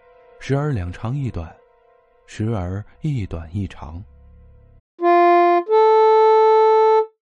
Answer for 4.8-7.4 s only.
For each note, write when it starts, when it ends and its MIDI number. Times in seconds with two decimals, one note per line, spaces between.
5.01 5.58 65
5.69 6.99 69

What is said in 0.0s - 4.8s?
时而两长一短，时而一短一长。